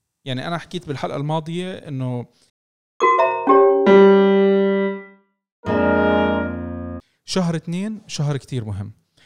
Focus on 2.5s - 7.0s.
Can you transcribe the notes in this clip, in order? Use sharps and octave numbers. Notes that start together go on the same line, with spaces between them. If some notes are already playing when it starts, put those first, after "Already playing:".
F#4 A#4 D6
C5 E5 A#5
C#4 G4 C#5
G3
F2 G#3 A#3 D4 A#4 E7